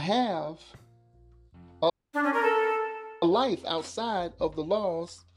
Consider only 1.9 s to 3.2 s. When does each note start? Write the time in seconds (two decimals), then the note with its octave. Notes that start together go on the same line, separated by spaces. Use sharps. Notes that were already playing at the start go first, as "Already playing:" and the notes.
2.14 D4
2.24 C#4
2.33 A#4
2.43 A4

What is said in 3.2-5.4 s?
life outside of the laws,